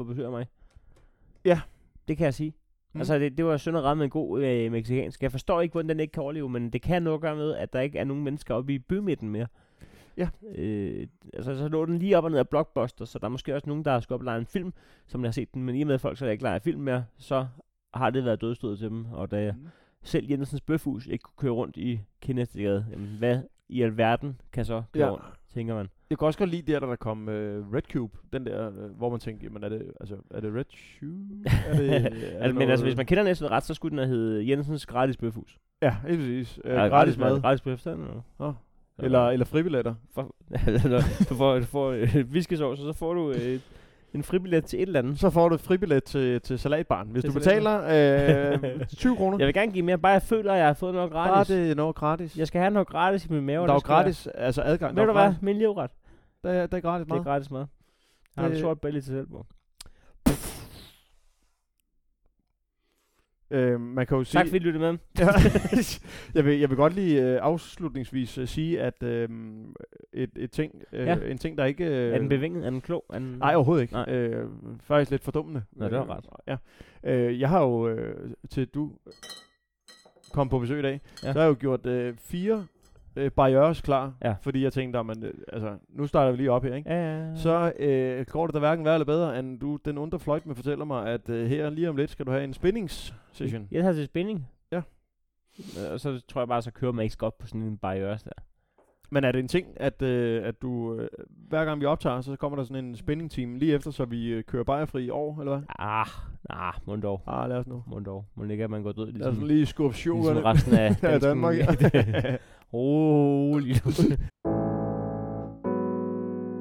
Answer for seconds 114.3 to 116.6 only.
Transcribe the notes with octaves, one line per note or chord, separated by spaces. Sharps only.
A1 G#2 E3 A3 E4
G#2 F#3 B3